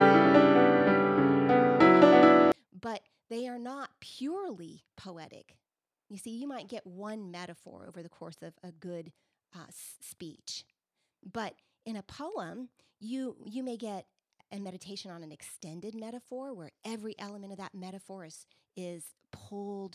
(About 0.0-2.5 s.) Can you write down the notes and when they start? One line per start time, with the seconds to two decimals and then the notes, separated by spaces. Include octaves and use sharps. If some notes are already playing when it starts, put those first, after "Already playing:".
Already playing: C#3 G3 G4 A4 B4
0.14 E4
0.24 C#3
0.34 D4
0.55 B3
0.87 G3
1.18 C#3
1.49 B3
1.80 F#3 E4
2.02 D4
2.12 B3
2.23 E4